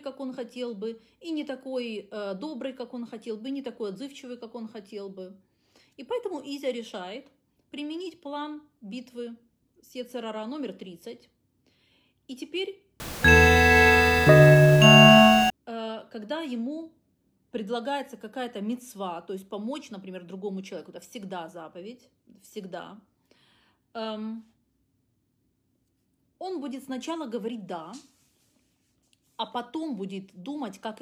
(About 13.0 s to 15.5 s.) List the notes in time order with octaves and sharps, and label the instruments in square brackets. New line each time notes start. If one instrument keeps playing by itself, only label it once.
[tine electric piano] E2 [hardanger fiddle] B3 A4 [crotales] G#6 E7
[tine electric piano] D3 F#4 D#5
[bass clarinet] A3 [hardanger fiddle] F#5 [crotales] F7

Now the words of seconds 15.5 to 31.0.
э, когда ему предлагается какая-то мецва, то есть помочь, например, другому человеку, это всегда заповедь, всегда, эм, он будет сначала говорить «да», а потом будет думать, как